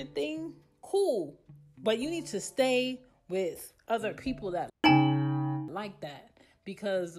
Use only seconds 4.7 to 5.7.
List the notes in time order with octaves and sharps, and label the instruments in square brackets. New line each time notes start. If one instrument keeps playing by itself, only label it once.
[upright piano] C#3 G5 F#7 [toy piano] D#4 G#5 A#5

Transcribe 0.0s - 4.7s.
your thing, cool. But you need to stay with other people that